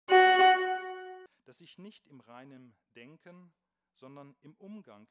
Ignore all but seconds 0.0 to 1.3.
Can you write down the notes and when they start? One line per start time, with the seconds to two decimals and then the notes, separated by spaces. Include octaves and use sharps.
0.10 F#4